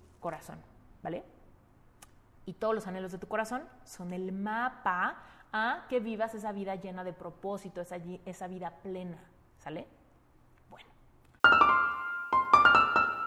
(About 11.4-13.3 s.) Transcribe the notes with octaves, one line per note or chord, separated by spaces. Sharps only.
F6
E6
D6
C6
C6
D6
F6
E6
E6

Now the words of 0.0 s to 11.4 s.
corazón, ¿vale? Y todos los anhelos de tu corazón son el mapa a que vivas esa vida llena de propósito, esa, esa vida plena, ¿sale? Bueno,